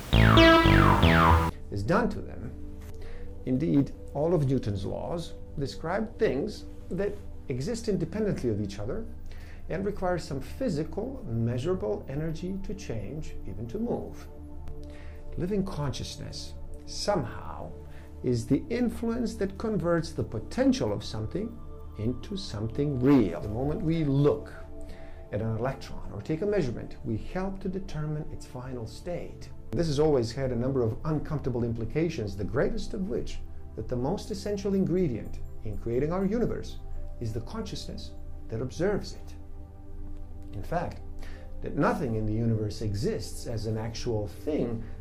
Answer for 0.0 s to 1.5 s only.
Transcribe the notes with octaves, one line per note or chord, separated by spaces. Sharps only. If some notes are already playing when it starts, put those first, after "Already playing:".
A1
E4
G1
E2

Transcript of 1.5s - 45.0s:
is done to them. Indeed, all of Newton's laws describe things that exist independently of each other and require some physical, measurable energy to change, even to move. Living consciousness somehow is the influence that converts the potential of something into something real. The moment we look at an electron or take a measurement, we help to determine its final state. This has always had a number of uncomfortable implications, the greatest of which that the most essential ingredient in creating our universe is the consciousness that observes it. In fact, that nothing in the universe exists as an actual thing